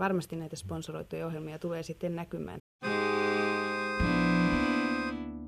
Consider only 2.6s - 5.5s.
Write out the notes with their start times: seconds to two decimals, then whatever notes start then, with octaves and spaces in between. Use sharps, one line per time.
2.83 G#2 G#3 G4 C5 D#6
4.00 A#1 F3 B3 D4 E4
4.52 D2 A#3